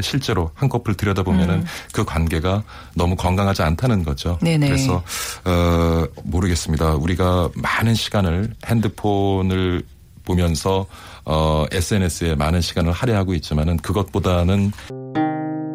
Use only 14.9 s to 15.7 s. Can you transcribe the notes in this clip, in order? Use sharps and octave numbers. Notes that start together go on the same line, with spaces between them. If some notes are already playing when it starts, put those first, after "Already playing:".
Already playing: C3
D#3